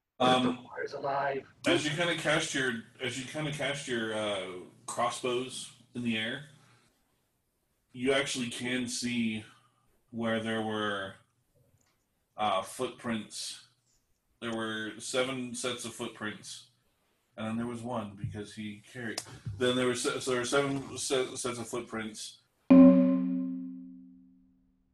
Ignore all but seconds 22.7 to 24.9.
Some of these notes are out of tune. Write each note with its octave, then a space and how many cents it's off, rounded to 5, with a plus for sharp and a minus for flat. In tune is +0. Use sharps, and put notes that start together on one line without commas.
F#3 +0 C4 +0 C#5 +5